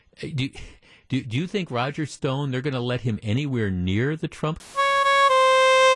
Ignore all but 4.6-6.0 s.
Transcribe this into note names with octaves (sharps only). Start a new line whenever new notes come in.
C#5
C#5
C5